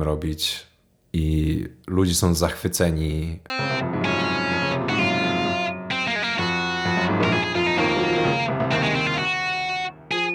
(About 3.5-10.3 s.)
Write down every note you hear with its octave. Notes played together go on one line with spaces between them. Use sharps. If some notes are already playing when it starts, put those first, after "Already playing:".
Already playing: C4
C#2 C#3
C2 C3
F2 F3
G#2
F#2
F2 C#4
F#2
F2
C#3
C3
A#2
G#2 F#4
F#2 F4
F2
F#2
C4
A#3
G#3
A#3
F2 F#4
F2
F#2
G#1 G#2
A#1 A#2
A#4
F2 F3 G#4
G#4
F2 F3 F4
D#4
D#2 D#3 A#3
F#3
F3
D#3
C#2 C#3
C2 C3
C2 C3
D#2 D#3 C4
G#3
C4
F4
F#4
F3 G#4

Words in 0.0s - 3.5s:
robić i ludzie są zachwyceni